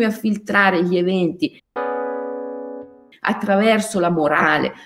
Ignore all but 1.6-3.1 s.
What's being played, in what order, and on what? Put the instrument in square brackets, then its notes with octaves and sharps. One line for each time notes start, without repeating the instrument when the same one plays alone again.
[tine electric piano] B3 C#4 G#4 B4 D5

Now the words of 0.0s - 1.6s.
a filtrare gli eventi